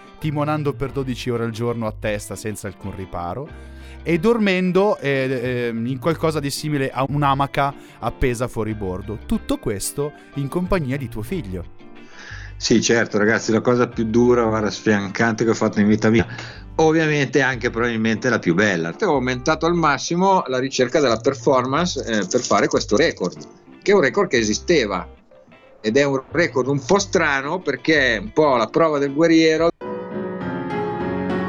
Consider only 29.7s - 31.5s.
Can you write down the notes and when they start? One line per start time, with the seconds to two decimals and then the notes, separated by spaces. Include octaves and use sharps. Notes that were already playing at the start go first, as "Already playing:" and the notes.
29.81 G#2 F#3 B4
30.11 G#2 F#3
30.40 F2 C#3 F3
30.70 A2 F3 G#4
31.00 F#2 C#3 F#3
31.30 A2 F#3 F#4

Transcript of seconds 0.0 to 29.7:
timonando per 12 ore al giorno a testa senza alcun riparo e dormendo eh, eh, in qualcosa di simile a un'amaca appesa fuori bordo. Tutto questo in compagnia di tuo figlio. Sì, certo, ragazzi, la cosa più dura, guarda, sfiancante che ho fatto in vita mia. Ovviamente anche probabilmente la più bella. Ho aumentato al massimo la ricerca della performance eh, per fare questo record, che è un record che esisteva. Ed è un record un po' strano perché è un po' la prova del guerriero